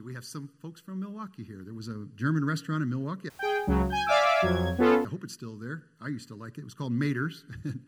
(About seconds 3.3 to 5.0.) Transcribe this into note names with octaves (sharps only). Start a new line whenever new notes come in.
G#4 G5
C#2 C#3 F#3
G#5 G6
D5 E5 F5 G#5 D6 E6
F2 F#3 G#6
B3 C#4 F4 A4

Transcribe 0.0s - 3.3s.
We have some folks from Milwaukee here. There was a German restaurant in Milwaukee.